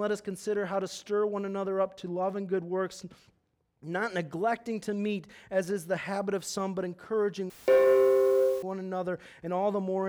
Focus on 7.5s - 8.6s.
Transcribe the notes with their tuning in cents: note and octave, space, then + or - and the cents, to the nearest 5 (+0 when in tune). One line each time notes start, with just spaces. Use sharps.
G4 +0 C5 +0